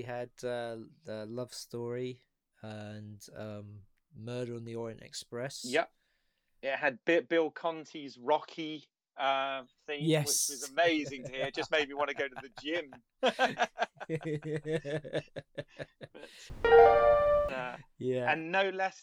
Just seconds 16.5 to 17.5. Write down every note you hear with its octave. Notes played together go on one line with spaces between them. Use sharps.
A#4
G5
F5
D5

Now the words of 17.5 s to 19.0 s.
uh, yeah. and no less